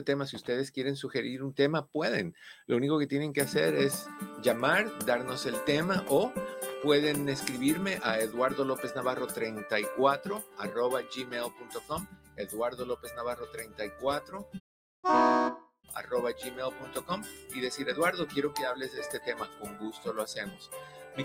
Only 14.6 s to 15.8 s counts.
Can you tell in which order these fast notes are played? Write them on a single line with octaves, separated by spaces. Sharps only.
F#4 D#4 B3 E4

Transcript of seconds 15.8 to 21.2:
arroba gmail.com y decir Eduardo quiero que hables de este tema con gusto lo hacemos mi